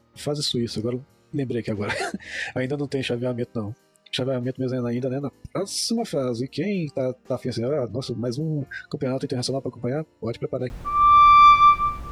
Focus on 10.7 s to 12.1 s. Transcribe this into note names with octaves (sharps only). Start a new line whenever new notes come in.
D6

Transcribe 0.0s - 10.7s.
fase Suíça, agora lembrei que agora. ainda não tem chaveamento não. Chaveamento mesmo ainda, né? Na próxima fase. Quem tá, tá afim assim, ah, nossa, mais um campeonato internacional para acompanhar, pode preparar